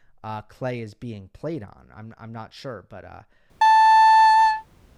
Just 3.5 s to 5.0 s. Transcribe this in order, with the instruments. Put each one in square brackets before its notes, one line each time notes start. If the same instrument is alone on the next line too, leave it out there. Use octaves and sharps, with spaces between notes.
[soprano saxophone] A5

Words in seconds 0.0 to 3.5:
uh, clay is being played on. I'm I'm not sure, but uh,